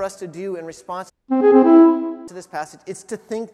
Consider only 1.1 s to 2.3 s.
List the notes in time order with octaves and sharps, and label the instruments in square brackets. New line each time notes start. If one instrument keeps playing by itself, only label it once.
[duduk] C4
G#4
C4
E4